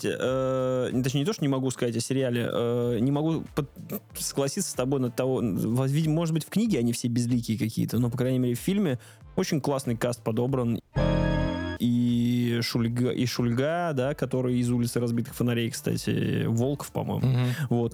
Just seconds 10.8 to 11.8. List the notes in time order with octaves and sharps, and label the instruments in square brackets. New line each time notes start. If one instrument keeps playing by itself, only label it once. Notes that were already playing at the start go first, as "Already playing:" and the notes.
[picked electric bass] F#1 C#3 [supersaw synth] F2 G#6 [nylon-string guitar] A3 C5 D5 [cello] D#4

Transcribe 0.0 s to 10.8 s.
э, точнее, не то, что не могу сказать о сериале, э, не могу под- согласиться с тобой на того, может быть, в книге они все безликие какие-то, но, по крайней мере, в фильме очень классный каст подобран,